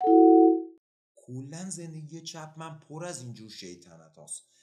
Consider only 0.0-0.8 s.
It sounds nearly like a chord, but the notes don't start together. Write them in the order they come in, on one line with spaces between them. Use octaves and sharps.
F#5 A4 E4 F#4